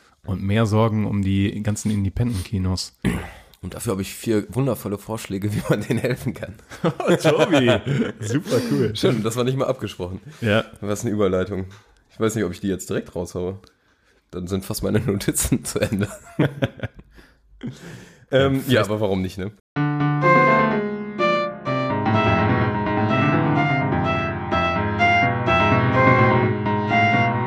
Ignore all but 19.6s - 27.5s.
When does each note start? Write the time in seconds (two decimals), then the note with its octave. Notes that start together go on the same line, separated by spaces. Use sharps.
19.76 D3
20.00 D3
20.23 F3 C5
20.35 B3
20.47 A3
20.59 A3
20.71 G#3
21.18 F3 D5
21.66 C3 D5
21.90 G#2
22.06 A2
22.14 G#2 E5
22.26 F2
22.38 G#2
22.49 B2
22.61 G#2
22.74 G#2
22.86 G#2
22.97 A2
23.10 C3 E5
23.21 D3
23.33 E3
23.45 D3
23.56 D3 F5
23.69 C3
23.81 G#2
23.92 F2
24.05 E5
24.51 F2 E5
24.76 G#2
24.99 F5
25.23 B2
25.47 F2 E5
25.60 G#2
25.71 B2
25.83 C3
25.94 G#2 C5
26.07 B2
26.18 A2
26.30 G#2
26.43 G#2
26.66 G#2
26.90 A2 F5
27.13 B2